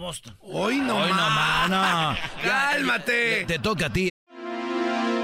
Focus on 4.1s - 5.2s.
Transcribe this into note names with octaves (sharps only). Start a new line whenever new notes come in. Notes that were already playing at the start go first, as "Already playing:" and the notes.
A#3 C4 E4 F4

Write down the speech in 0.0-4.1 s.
Boston. Hoy no, Hoy no, más. ma, no. Cálmate. Te toca a ti,